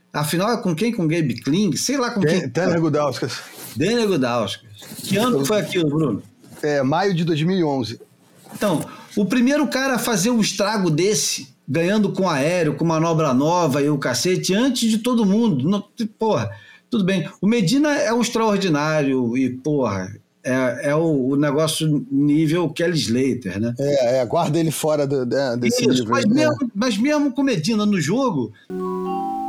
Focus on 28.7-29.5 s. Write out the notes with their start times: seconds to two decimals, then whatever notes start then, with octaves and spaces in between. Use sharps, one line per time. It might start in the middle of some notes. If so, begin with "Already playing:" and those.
Already playing: F#3 C#4 F#4
28.80 C#6
28.85 B5
29.05 A3 C#4 E4 G5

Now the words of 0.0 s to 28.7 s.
Afinal, é com quem? Com Gabe Kling? Sei lá com Den, quem. Denner Gudauskas. Denner Gudauskas. Que ano foi aquilo, Bruno? É, maio de 2011. Então, o primeiro cara a fazer um estrago desse, ganhando com aéreo, com manobra nova e o cacete, antes de todo mundo. Não, porra, tudo bem. O Medina é um extraordinário e, porra, é, é o, o, negócio nível Kelly Slater, né? É, é guarda ele fora do, de, desse Isso, nível. Mas, né? mesmo, mas mesmo com Medina no jogo,